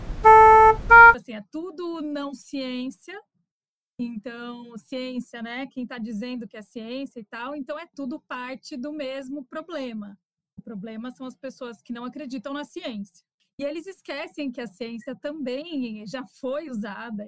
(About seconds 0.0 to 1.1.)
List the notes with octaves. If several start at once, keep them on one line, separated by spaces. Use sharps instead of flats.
A4
A#4